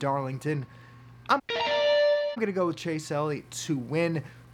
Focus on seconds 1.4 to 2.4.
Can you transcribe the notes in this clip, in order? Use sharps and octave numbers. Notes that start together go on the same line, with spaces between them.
A#4
E5
A#5
D5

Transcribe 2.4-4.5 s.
going to go with Chase Elliott to win,